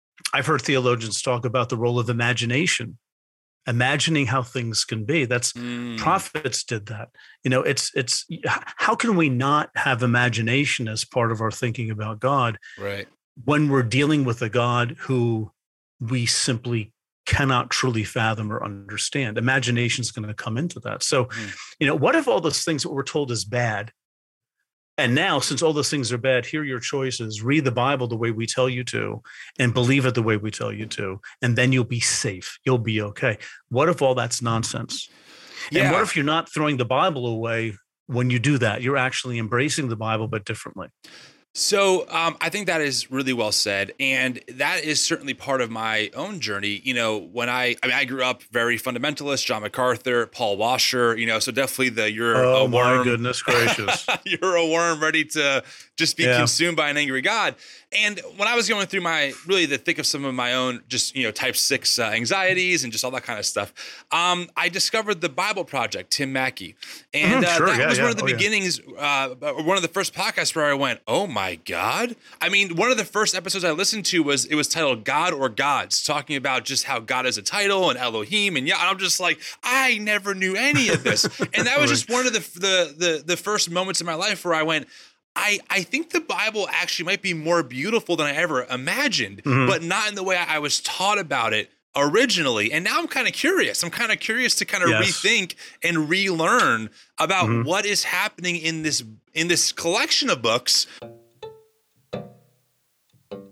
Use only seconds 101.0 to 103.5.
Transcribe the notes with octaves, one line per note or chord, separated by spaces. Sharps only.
A#2
A4
B2 D#3 F#3 G3 A#3
G2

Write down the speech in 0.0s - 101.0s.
I've heard theologians talk about the role of imagination, imagining how things can be. That's Mm. prophets did that you know it's it's how can we not have imagination as part of our thinking about god Right. When we're dealing with a god who we simply cannot truly fathom or understand imagination is going to come into that so Mhm. you know what if all those things that we're told is bad and now since all those things are bad here are your choices read the bible the way we tell you to and believe it the way we tell you to and then you'll be safe you'll be okay what if all that's nonsense Yeah. and what if you're not throwing the Bible away when you do that? You're actually embracing the Bible, but differently. So um, I think that is really well said, and that is certainly part of my own journey. You know, when I I mean I grew up very fundamentalist, John MacArthur, Paul Washer. You know, so definitely the you're Oh a my goodness gracious! you're a worm ready to just be Yeah. consumed by an angry God. And when I was going through my really the thick of some of my own just you know type six uh, anxieties and just all that kind of stuff, um, I discovered the Bible Project, Tim Mackie, and Mhm, uh, that yeah, was yeah. one of the Oh, yeah. beginnings, uh, one of the first podcasts where I went, "Oh my God!" I mean, one of the first episodes I listened to was it was titled "God or Gods," talking about just how God is a title and Elohim, and yeah, I'm just like, I never knew any of this, and that was just one of the the the the first moments in my life where I went. I, I think the Bible actually might be more beautiful than I ever imagined, Mhm. but not in the way I was taught about it originally. And now I'm kind of curious. I'm kind of curious to kind of Yes. rethink and relearn about Mhm. what is happening in this in this collection of books